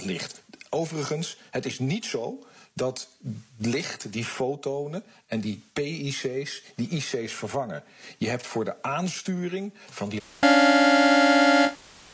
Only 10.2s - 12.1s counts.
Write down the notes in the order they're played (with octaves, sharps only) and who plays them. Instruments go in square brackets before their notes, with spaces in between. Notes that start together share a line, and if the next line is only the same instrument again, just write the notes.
[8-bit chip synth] C#4 D4 F5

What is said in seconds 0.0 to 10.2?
licht. Overigens, het is niet zo dat licht, die fotonen en die PIC's, die IC's vervangen. Je hebt voor de aansturing van die